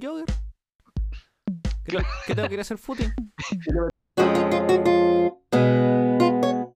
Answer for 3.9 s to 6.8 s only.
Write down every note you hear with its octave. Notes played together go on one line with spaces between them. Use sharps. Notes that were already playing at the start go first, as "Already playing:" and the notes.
F2 F3 G#3 C#4 F#4
F4
F4
F#4
F4
B2 G#3 B3
F4
C#5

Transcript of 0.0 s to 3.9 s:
jogger. Claro. que tengo que ir a hacer footing.